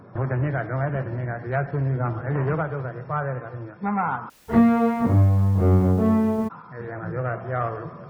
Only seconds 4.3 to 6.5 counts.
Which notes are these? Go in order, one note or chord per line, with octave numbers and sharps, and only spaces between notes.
A#3
G2
F#2
A3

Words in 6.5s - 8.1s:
အဲဒီကမှာယောဂပြောင်း